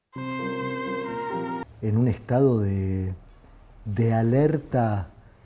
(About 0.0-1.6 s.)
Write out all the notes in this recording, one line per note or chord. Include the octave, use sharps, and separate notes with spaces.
C3 C5
G3 C#4 F4 A#4
C3
G3 C#4 F4 A#4
A#2 A#4
F3 C4 G4